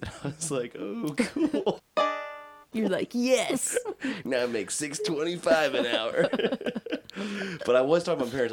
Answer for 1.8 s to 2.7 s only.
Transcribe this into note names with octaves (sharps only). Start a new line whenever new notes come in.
D4 G#4 D5 D#5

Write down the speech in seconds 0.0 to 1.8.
And I was like, oh, cool.